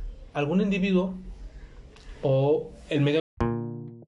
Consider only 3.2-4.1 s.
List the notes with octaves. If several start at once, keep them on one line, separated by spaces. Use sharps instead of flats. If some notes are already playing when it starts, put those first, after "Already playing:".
A#2 D3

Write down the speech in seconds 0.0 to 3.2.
algún individuo o el medio